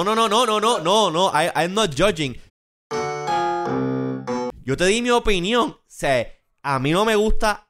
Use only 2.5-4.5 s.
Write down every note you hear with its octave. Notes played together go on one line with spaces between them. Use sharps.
D3 F#4
F3 G#5
C2
B2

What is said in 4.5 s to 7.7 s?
Yo te di mi opinión. O sea, a mí no me gusta.